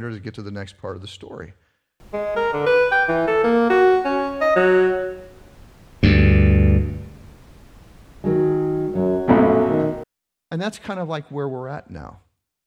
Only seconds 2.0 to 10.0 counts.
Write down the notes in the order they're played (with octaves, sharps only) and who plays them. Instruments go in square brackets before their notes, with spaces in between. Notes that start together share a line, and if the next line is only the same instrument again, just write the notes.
[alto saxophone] G#3
A#4
D3
B4
G5
E3
A4
A#3
F#4
C#4
D#5
F#3
[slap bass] D2 G2
[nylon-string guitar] D#3 F#3 G#3
[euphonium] F#2 [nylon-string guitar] F#3
[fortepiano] A#1 F#2 B2 [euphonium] A3
[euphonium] D#3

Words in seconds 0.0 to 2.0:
Or to get to the next part of the story.